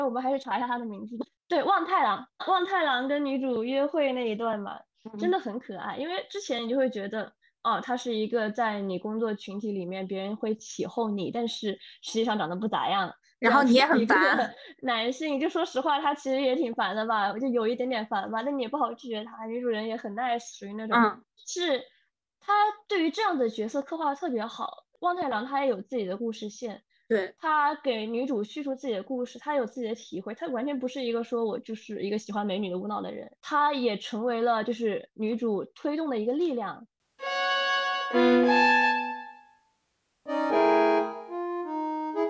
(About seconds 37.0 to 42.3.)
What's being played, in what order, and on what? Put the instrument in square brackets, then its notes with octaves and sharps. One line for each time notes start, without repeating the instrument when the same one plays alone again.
[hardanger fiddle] C#5 F#5
B3 F4
G#5 A5
[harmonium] C#4 D#4 D5 D#5
A3 E4 G#4 A#4 G5 G#5
F4
D#4
E4 G#4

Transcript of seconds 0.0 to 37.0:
我们还是查一下她的名字。对，望太郎，望太郎跟女主约会那一段嘛，真的很可爱。因为之前你就会觉得，哦，她是一个在你工作群体里面别人会起哄你，但是实际上长得不咋样。然后你也很烦。男性就说实话，他其实也挺烦的吧，我就有一点点烦吧。但你也不好拒绝他。女主人也很 nice，属于那种，是他对于这样的角色刻画的特别好。望太郎他也有自己的故事线。对他给女主叙述自己的故事，他有自己的体会，他完全不是一个说我就是一个喜欢美女的无脑的人，他也成为了就是女主推动的一个力量。